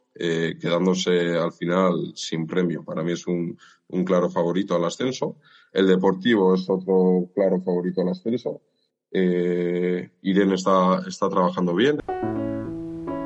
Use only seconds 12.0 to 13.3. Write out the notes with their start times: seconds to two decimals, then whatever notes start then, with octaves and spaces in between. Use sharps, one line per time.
12.08 F#4
12.22 A2
12.36 C#4
12.65 E3
13.07 C#4 E4